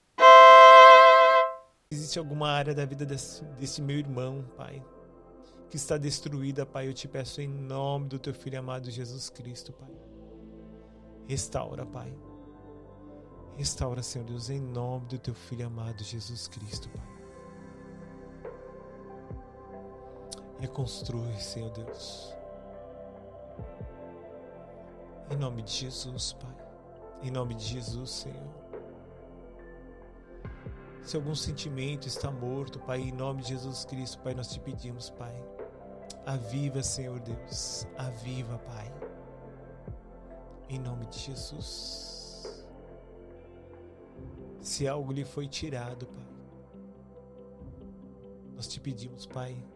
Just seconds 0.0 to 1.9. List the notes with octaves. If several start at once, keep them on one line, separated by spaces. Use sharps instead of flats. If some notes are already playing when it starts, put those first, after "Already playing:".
C5 E5